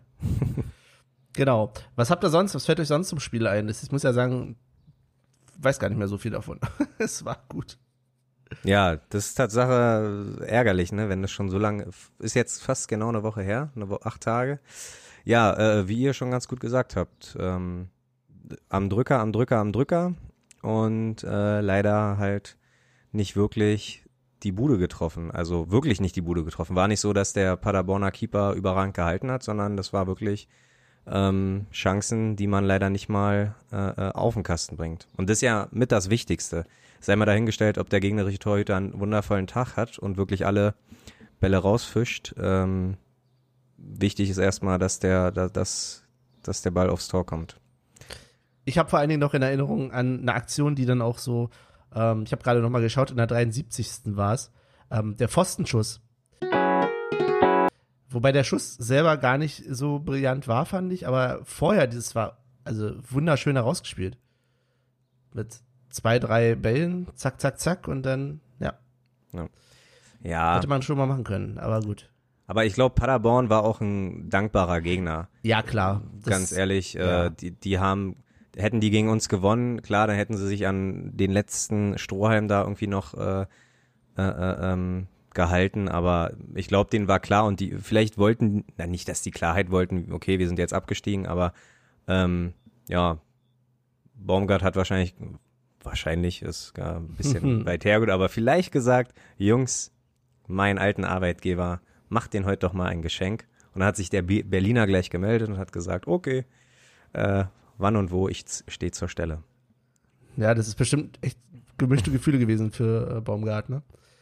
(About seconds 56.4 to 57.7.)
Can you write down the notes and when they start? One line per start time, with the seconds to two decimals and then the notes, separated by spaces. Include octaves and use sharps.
56.42 F#4
56.52 F#3 C#4 E4 G#4 B4
56.82 A#4
57.12 G#4
57.20 F#4
57.28 G#4
57.42 F#3 C#4 E4 B4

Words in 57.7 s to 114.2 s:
Wobei der Schuss selber gar nicht so brillant war, fand ich, aber vorher, dieses war also wunderschön herausgespielt. Mit zwei, drei Bällen, zack, zack, zack und dann, ja, Ja, hätte man schon mal machen können, aber gut. aber ich glaube, Paderborn war auch ein dankbarer Gegner. Ja, klar. das- Ganz ehrlich, ja. äh, die, die haben, hätten die gegen uns gewonnen, klar, dann hätten sie sich an den letzten Strohhalm da irgendwie noch äh, äh, äh, ähm, gehalten, aber ich glaube, denen war klar und die vielleicht wollten, na nicht, dass die Klarheit wollten, okay, wir sind jetzt abgestiegen, aber ähm, ja, Baumgart hat wahrscheinlich, wahrscheinlich ist gar ein bisschen weit hergeholt, aber vielleicht gesagt, Jungs, mein alten Arbeitgeber, macht den heute doch mal ein Geschenk. Und dann hat sich der Be- Berliner gleich gemeldet und hat gesagt, okay, äh, wann und wo ich stehe zur Stelle. Ja, das ist bestimmt echt gemischte Gefühle gewesen für äh, Baumgartner.